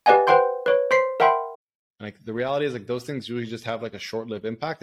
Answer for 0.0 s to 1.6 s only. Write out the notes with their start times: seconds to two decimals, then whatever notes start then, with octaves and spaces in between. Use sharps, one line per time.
0.06 G4 B4 D5 D#5 F#5 G#5
0.27 B4 C5 F#5 G5 C6 G6
0.66 B4 C#5
0.91 C5 C6 B6 C7
1.20 A#4 E5 F#5 G5 B5 C6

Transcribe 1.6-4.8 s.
And like the reality is like those things usually just have like a short-lived impact